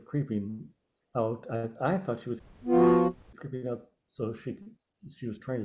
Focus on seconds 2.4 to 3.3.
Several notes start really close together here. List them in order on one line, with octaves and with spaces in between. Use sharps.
B3 F4 F3 F#4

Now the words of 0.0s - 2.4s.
creeping out. I, I thought she was